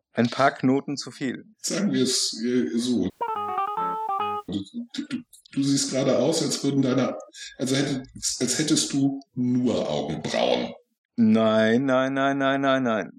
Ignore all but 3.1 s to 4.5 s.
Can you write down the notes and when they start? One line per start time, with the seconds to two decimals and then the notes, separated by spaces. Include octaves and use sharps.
3.21 A#4
3.28 A4
3.35 G#2 G#4
3.48 F#4
3.58 G4
3.67 G#4
3.77 F3 G#3 C#4 A4
4.09 G4
4.19 G#2 G#4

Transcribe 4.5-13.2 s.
Du, du, du siehst gerade aus, als würden deine, also hätte, als hättest du nur Augenbrauen. Nein, nein, nein, nein, nein, nein.